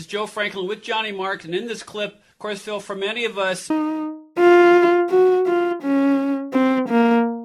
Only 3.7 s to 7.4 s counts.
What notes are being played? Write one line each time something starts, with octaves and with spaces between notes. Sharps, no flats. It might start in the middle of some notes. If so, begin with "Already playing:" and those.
Already playing: D#4
F4
F#4
F4
C#4
C4
A#3